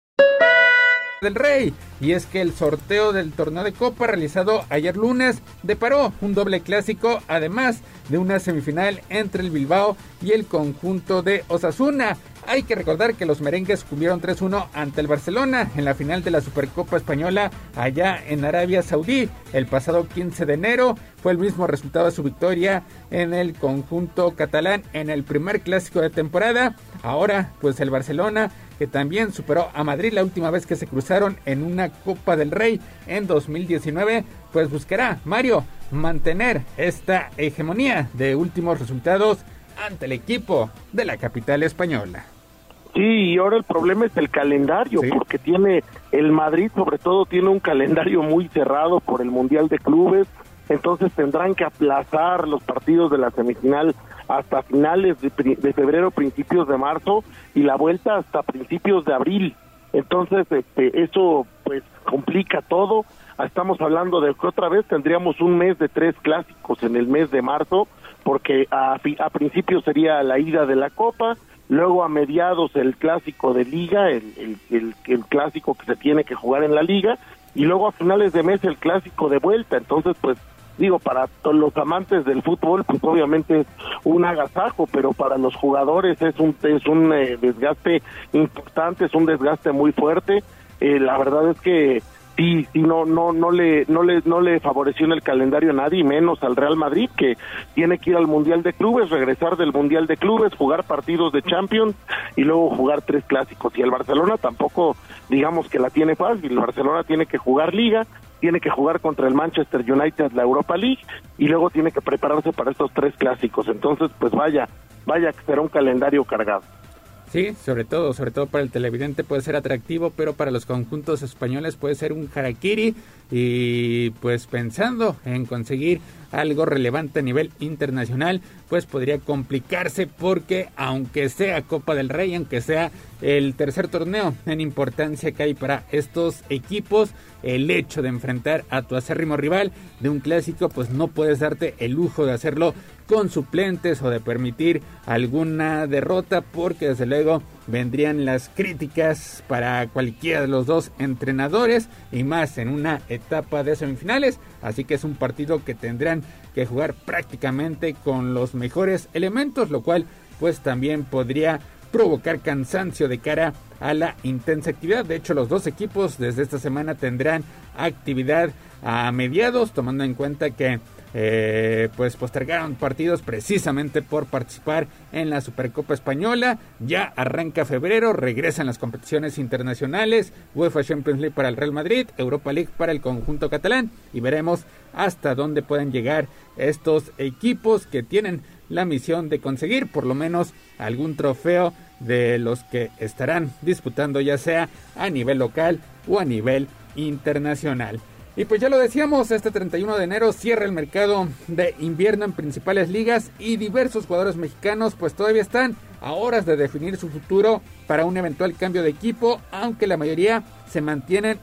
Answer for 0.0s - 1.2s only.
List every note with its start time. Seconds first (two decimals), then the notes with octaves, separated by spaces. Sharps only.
0.19 C#5
0.41 B4 E5